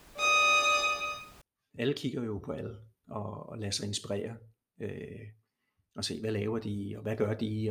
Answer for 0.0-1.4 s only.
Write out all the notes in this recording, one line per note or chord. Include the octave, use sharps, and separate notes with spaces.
D5 D#6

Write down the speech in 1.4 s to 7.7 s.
Alle kigger jo på alle og, og lader sig inspirere. Øh, og se, hvad laver de, og hvad gør de?